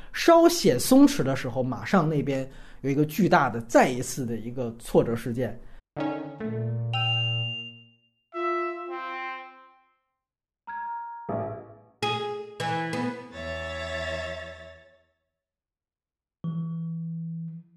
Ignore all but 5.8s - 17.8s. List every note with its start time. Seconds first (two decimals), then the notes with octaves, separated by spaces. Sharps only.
5.97 D3 D#3 C#4
6.40 A#2 A3
6.93 G5 E6 D#7 F7
8.34 F4 E5
8.89 C4
10.67 A#5 F6 G#6
11.29 A1 B4 E5
12.03 G#4
12.60 E3
12.93 B3
13.33 E2 C#5 E5 A6
16.44 E3